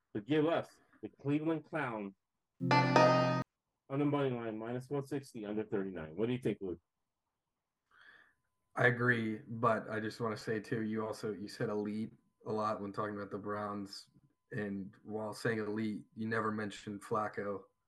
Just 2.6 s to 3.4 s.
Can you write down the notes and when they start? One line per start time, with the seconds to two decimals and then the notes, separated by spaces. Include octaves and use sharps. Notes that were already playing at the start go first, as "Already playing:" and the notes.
Already playing: C3 F3 C4
2.71 D4
2.96 D#4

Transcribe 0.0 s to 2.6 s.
So give us the Cleveland Clown